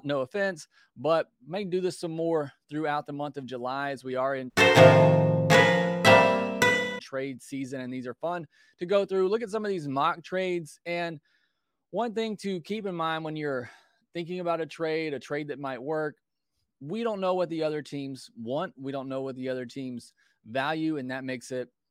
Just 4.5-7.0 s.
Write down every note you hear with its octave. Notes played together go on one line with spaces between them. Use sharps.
F#4 A4 A#4 C5
A2 C3 D#3 F3 F#4
F3 C#4 A#4 B4
G3 A#3 C4 E5
B4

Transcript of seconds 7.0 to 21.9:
trade season. And these are fun to go through. Look at some of these mock trades. And one thing to keep in mind when you're thinking about a trade, a trade that might work, we don't know what the other teams want. We don't know what the other teams value. And that makes it